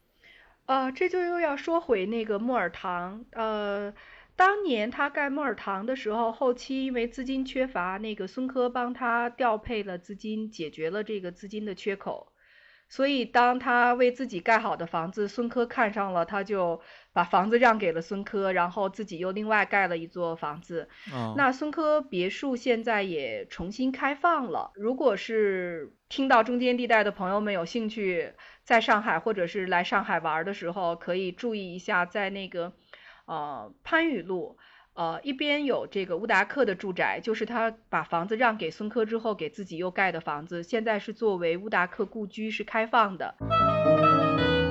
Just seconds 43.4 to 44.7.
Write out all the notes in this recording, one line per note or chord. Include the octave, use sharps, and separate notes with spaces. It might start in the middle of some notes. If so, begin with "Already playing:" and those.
Already playing: A1
E5
A1
D#5
D#3 D#5
D#5
E5
C#4
D#5
E2 B4